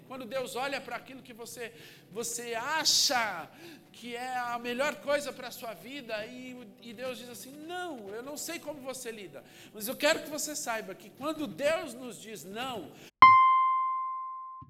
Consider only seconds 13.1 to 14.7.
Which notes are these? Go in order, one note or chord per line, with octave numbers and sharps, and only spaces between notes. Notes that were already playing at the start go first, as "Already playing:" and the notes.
C6